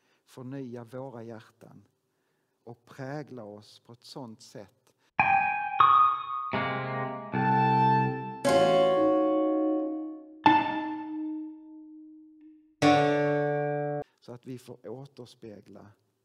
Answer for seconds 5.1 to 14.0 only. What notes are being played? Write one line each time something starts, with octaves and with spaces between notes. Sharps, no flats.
G5 G#5
C#6 D#6
C3 G#3 A#3
C2 A4 G5 A5
A1 C#4 F4 F#4
D#4
D#4 A5
D3 C#5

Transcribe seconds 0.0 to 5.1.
förnya våra hjärtan och prägla oss på ett sådant sätt